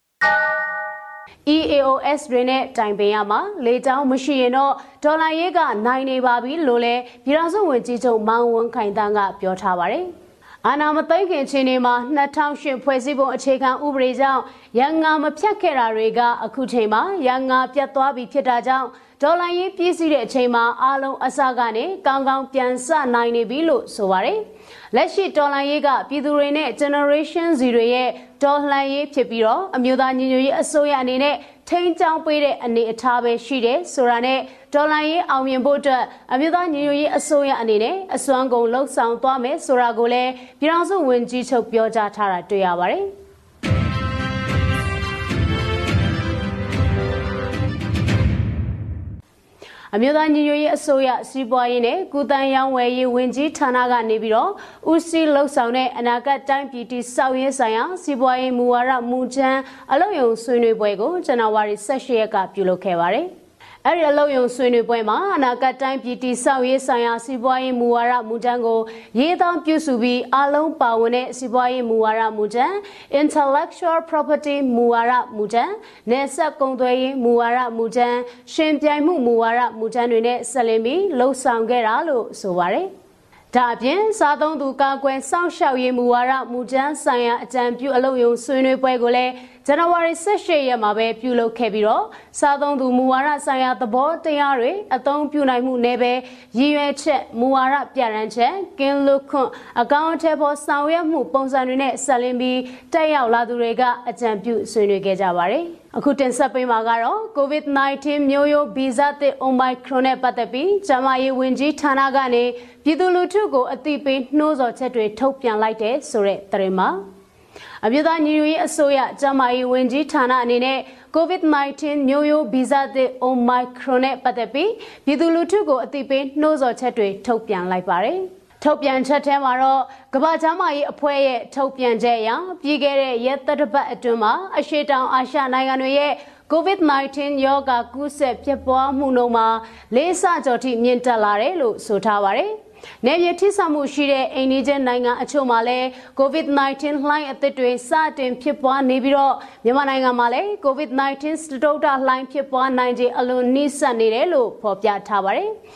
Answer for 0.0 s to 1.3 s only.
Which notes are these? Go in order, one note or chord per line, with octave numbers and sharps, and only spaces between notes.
D#5 G#5 A5 D6 F#6 A#6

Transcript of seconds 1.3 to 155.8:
EAOS တွေနဲ့တိုင်ပင်ရမှာလေတောင်းမရှိရင်တော့ ဒေါ်လာရေးကနိုင်နေပါပြီလို့လည်းပြည်ထောင်စုဝန်ကြီးချုပ်မောင်ဝန်းခိုင်တန်းကပြောထားပါတယ်။ အာနာမသိခင်ချိန်တွေမှာ2008ဖွဲ့စည်းပုံအခြေခံဥပဒေကြောင့် ရန်ငါမဖြတ်ခဲ့တာတွေကအခုချိန်မှာရန်ငါပြတ်သွားပြီဖြစ်တာကြောင့်ဒေါ်လာရေးပြည့်စည်တဲ့အချိန်မှာအားလုံးအစကနေကောင်းကောင်းပြန်ဆနိုင်နေပြီလို့ဆိုပါတယ်။ လက်ရှိဒေါ်လာရေးကပြည်သူတွေနဲ့ generation Z တွေရဲ့ ဒေါ်လာရေးဖြစ်ပြီးတော့အမျိုးသားညီညွတ်ရေးအစိုးရအနေနဲ့ထိန်းချောင်းပေးတဲ့အနေအထားပဲရှိတယ်ဆိုတာနဲ့ဒေါ်လာရေးအောင်မြင်ဖို့အတွက်အမျိုးသားညီညွတ်ရေးအစိုးရအနေနဲ့အစွမ်းကုန်လှုပ်ဆောင်သွားမယ်ဆိုတာကိုလည်းပြည်ထောင်စုဝန်ကြီးချုပ်ပြောကြားထားတာတွေ့ရပါတယ်။အမျိုးသားညီညွတ်ရေးအစိုးရစီးပွားရေးနဲ့ကုသရေးဝယ်ရေးဝန်ကြီးဌာနကနေပြီးတော့ဦးစီးလှုပ်ဆောင်တဲ့အနာဂတ်တိုင်းပြည်တည်ဆောက်ရေးဆိုင်ရာစီးပွားရေးမူဝါဒမူချမ်း အလုပ်ရုံဆွေးနွေးပွဲကိုဇန်နဝါရီ18ရက်ကပြုလုပ်ခဲ့ပါတယ်။ အဲ့ဒီအလုပ်ရုံဆွေးနွေးပွဲမှာအနာဂတ်တိုင်းပြည်တည်ဆောက်ရေးဆိုင်ရာစီးပွားရေးမူဝါဒမူတန်းကိုရေးသားပြုစုပြီးအလုံးပါဝင်တဲ့စီးပွားရေးမူဝါဒမူတန်း intellectual property မူဝါဒမူတန်း နယ်စပ်ကုန်သွယ်ရေးမူဝါဒမူတန်းရှင်ပြိုင်မှုမူဝါဒမူတန်းတွေနဲ့ဆက်လင်းပြီးလှုပ်ဆောင်ခဲ့တာလို့ဆိုပါတယ်ဒါအပြင်စားသုံးသူကာကွယ်စောင့်ရှောက်ရေးမူဝါဒမူတန်းဆိုင်ရာအကြံပြုအလုပ်ရုံဆွေးနွေးပွဲကိုလည်း ဇန်နဝါရီ18ရက်မှာပဲပြုလုပ်ခဲ့ပြီးတော့ စားသုံးသူမူဝါဒဆိုင်ရာသဘောတရားတွေအသုံးပြုနိုင်မှုနဲ့ပဲရည်ရွယ်ချက်မူဝါဒပြရန်ချက်ကင်းလွတ်ခွန့်အကောင့်ထဲပေါ်ဆောင်ရွက်မှုပုံစံတွေနဲ့ဆက်လင်းပြီးတက်ရောက်လာသူတွေကအကြံပြုဆွေးနွေးခဲ့ကြပါတယ် အခုတင်ဆက်ပေးမှာကတော့ COVID-19 မျိုးရိုးဗီဇသစ် Omicron နဲ့ပတ်သက်ပြီးကျန်းမာရေးဝန်ကြီးဌာနကနေ ပြည်သူလူထုကိုအသိပေးနှိုးဆော်ချက်တွေထုတ်ပြန်လိုက်တဲ့ဆိုတဲ့သတင်းမှာအမျိုးသားညီညွတ်ရေးအစိုးရကျန်းမာရေးဝန်ကြီးဌာနအနေနဲ့ COVID-19 မျိုးရိုးဗီဇသစ် Omicron နဲ့ပတ်သက်ပြီး ပြည်သူလူထုကိုအသိပေးနှိုးဆော်ချက်တွေထုတ်ပြန်လိုက်ပါတယ်။ထုတ်ပြန်ချက်ထဲမှာတော့ကမ္ဘာ့ကျန်းမာရေးအဖွဲ့ရဲ့ထုတ်ပြန်ချက်အရပြည်ခဲ့တဲ့ရက်သတ္တပတ်အတွင်းမှာအရှေ့တောင်အာရှနိုင်ငံတွေရဲ့ COVID-19 ရောဂါကူးစက်ဖြစ်ပွားမှုနှုန်းမှာ လေးဆကျော်ထိမြင့်တက်လာတယ်လို့ဆိုထားပါတယ်။။နေပြည်ထိစမှုရှိတဲ့အိန္ဒိယနိုင်ငံအချို့မှာလည်း COVID-19 လှိုင်းအသစ်တွေစတင်ဖြစ်ပွားနေပြီးတော့မြန်မာနိုင်ငံမှာလည်း COVID-19 စတုတ္တလှိုင်းဖြစ်ပွားနိုင်ခြင်းအလွန်နှိစက်နေတယ်လို့ဖော်ပြထားပါတယ်။